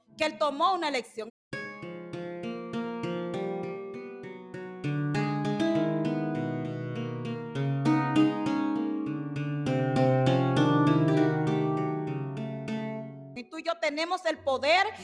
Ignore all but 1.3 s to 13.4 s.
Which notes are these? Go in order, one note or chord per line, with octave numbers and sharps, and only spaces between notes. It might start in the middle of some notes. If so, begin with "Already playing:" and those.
G#3 C#5
F3
F3
A#3
A#3
F3
G3
G3
B3
F#3
F#3
D3
G#3 G#4
G#3
E4
D#3
B3
B2
B2
A#3
A#3
C#3
B3 D#4
G#3 D#4
G#3 C#4
A#3
D3
D3
C3 C4
C3 C4
F3 C#4
D#3 D4
D#3 E4
G4
D#3 F#4
A3 G4
F#3
C#3
A3
A3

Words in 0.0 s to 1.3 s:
Que él tomó una elección.